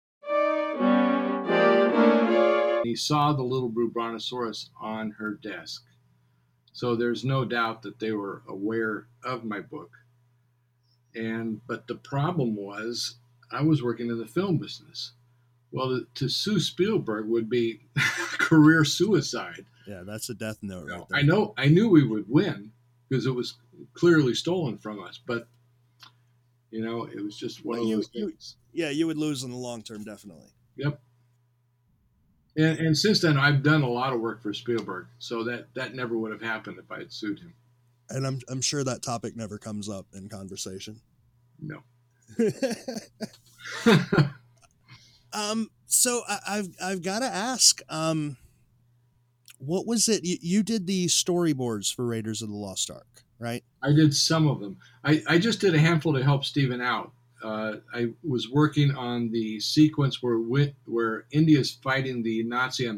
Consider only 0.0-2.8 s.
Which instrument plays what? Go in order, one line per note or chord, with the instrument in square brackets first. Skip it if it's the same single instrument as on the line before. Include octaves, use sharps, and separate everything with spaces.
[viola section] D#4 D5
G3 B3 C#4
F3 G#3 A#3 G4 D5
A3 A#3 C#4 D4 E4 A#4
F4 G#4 C#5 D5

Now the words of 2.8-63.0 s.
he saw the little blue brontosaurus on her desk. So there's no doubt that they were aware of my book. And but the problem was, I was working in the film business. Well, to sue Spielberg would be career suicide. Yeah, that's a death note right there. I know I knew we would win because it was clearly stolen from us, but you know, it was just one Well, of you- those you- things. Yeah, you would lose in the long term, definitely. Yep. And, and since then, I've done a lot of work for Spielberg, so that that never would have happened if I had sued him. And I'm I'm sure that topic never comes up in conversation. No. um. So I, I've I've got to ask. Um. What was it? You, you did the storyboards for Raiders of the Lost Ark, right? I did some of them. I, I just did a handful to help Steven out. Uh, I was working on the sequence where Wi- where Indy's fighting the Nazi on